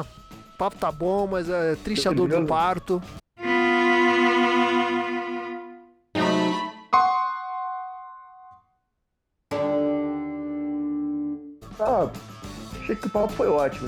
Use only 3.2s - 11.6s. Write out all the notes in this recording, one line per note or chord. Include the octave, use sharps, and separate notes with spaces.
B3 F4
C3 F#3 G#3 A3 D#4 B5
F#5 C6 C#6 D#6
D#2 D3 D4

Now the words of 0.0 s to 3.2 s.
O papo tá bom, mas é triste a dor do parto.